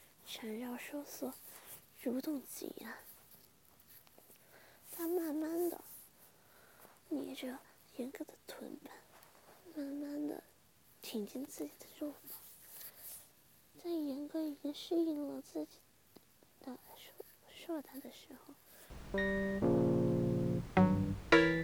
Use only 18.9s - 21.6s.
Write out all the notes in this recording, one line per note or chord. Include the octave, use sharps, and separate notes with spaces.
G3 A#6
A#2 C#3 F3
G#1 G2 F#3
E3 E4 A#4 C#5 A6 B6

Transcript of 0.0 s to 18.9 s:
缠绕收缩，蠕动挤压。他慢慢的捏着严哥的臀板，慢慢的挺进自己的肉棒，在严哥已经适应了自己的硕硕大的时候，